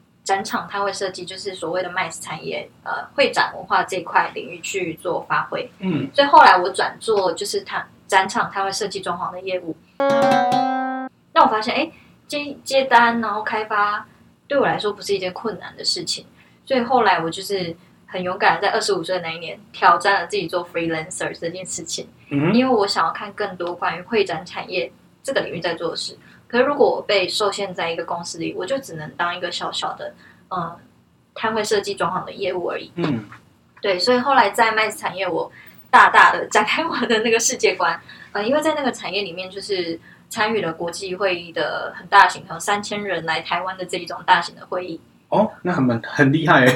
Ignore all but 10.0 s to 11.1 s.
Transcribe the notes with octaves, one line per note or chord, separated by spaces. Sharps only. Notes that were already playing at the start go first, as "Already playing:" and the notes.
Already playing: C#4
A#3
C4
B3
C4